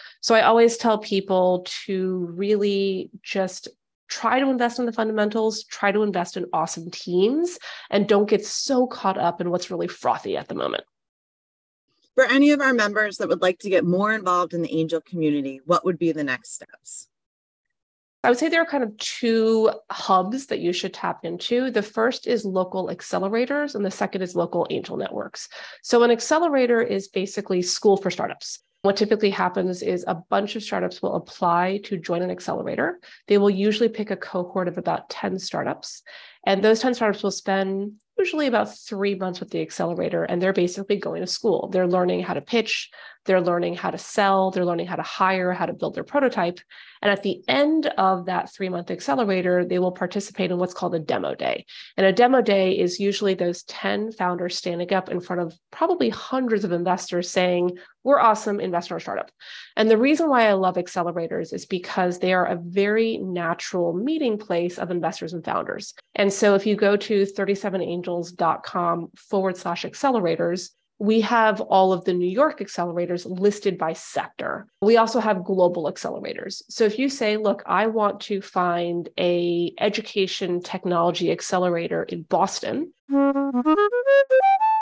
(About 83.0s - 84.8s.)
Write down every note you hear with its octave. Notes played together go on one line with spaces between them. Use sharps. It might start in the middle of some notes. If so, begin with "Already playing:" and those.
C#4
C#4
B3
D#4
G#4
B4
C#5
C5
G5
A5